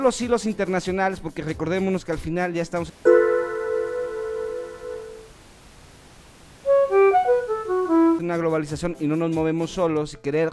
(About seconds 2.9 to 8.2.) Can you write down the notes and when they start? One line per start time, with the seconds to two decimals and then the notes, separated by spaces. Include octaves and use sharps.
3.05 F4 A4 B4
6.65 C#5
6.89 G4
7.12 F#5
7.26 B4
7.47 A4
7.67 F#4
7.87 E4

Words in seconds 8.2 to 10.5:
en una globalización y no nos movemos solos y querer